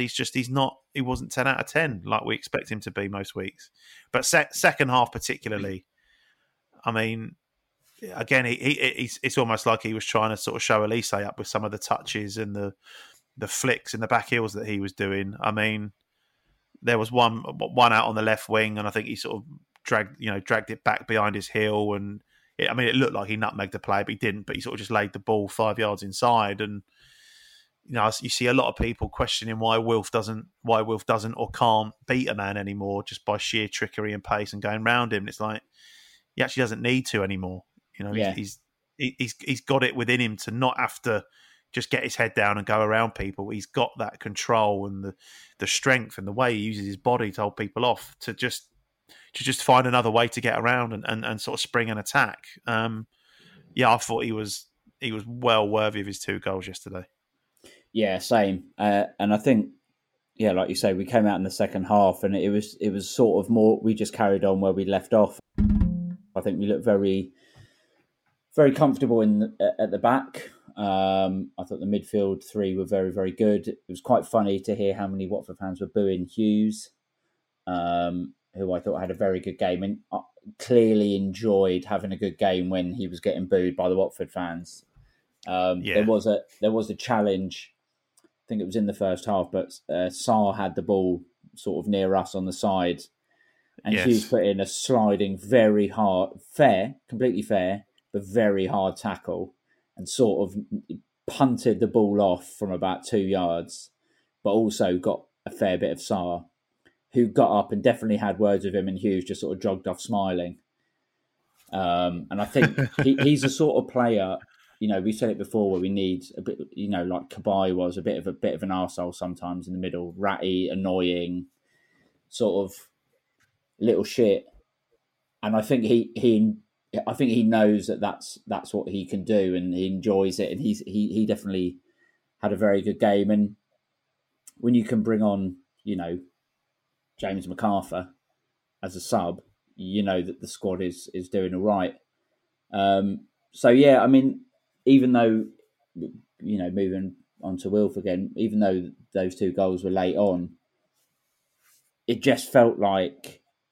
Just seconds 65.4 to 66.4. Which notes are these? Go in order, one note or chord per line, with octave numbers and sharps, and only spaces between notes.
G#3
F3
G#3
E4
F3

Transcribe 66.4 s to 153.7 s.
I think we looked very very comfortable in the, at the back. Um, I thought the midfield three were very, very good. It was quite funny to hear how many Watford fans were booing Hughes, um, who I thought had a very good game and uh, clearly enjoyed having a good game when he was getting booed by the Watford fans. Um, yeah. There was a there was a challenge. I think it was in the first half, but uh, Sarr had the ball sort of near us on the side, and yes. Hughes put in a sliding, very hard, fair, completely fair a very hard tackle and sort of punted the ball off from about two yards, but also got a fair bit of Sarr, who got up and definitely had words with him, and Hughes just sort of jogged off smiling. Um, and I think he, he's a sort of player. You know, we've said it before where we need a bit. You know, like Cabaye was a bit of a bit of an arsehole sometimes in the middle, ratty, annoying, sort of little shit. And I think he he I think he knows that that's that's what he can do, and he enjoys it. And he's he he definitely had a very good game. And when you can bring on, you know, James McArthur as a sub, you know that the squad is is doing all right. Um, so yeah, I mean, even though you know, moving on to Wilf again, even though those two goals were late on, it just felt like